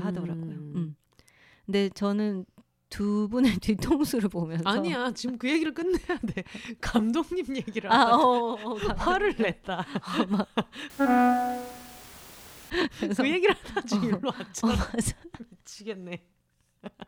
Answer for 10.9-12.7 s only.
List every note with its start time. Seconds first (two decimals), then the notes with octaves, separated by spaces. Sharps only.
11.00 C#4
11.06 B3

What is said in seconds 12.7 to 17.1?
그 얘기를 하다 지금 어, 일로 왔잖아. 어, 미치겠네.